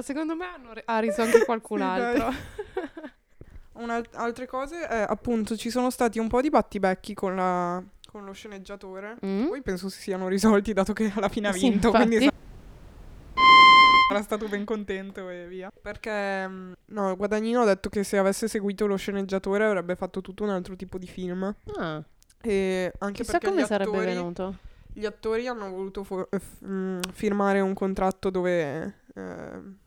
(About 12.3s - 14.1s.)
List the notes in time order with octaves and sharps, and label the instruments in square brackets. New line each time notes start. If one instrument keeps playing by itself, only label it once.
[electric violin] C6